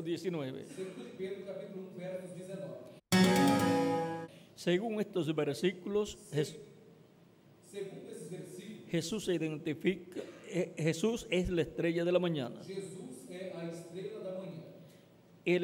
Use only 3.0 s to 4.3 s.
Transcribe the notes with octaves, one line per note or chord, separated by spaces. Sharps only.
F#3
E2
C#3
G#2
E3